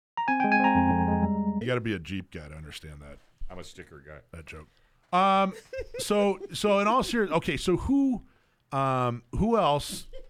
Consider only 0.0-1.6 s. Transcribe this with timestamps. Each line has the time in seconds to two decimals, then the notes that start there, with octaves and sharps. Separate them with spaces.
0.17 A#5
0.28 C4 G#5
0.40 G#3 G5
0.52 G#5
0.60 C4 A#5
0.75 F2
0.91 F2
1.08 G#3
1.23 G3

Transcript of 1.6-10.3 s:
you got to be a Jeep guy to understand that I'm a sticker guy. that joke. Um. So so in all serious. Okay. So who, um, who else?